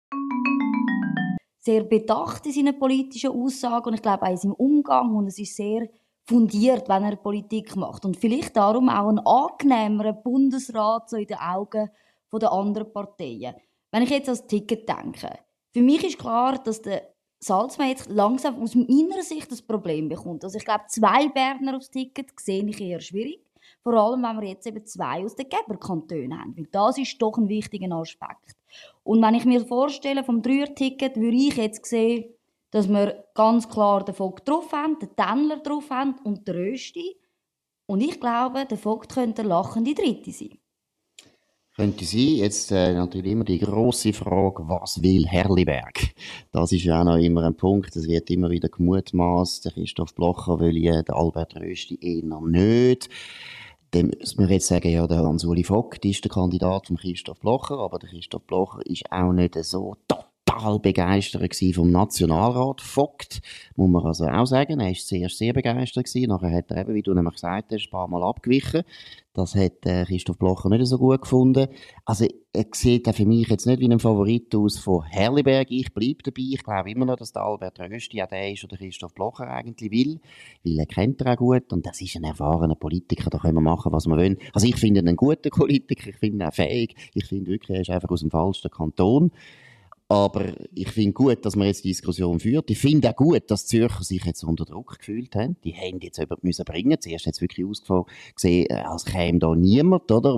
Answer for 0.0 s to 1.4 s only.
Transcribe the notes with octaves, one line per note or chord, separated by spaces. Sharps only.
C#4
B3
C#4
A3
B3
G3
E3
F#3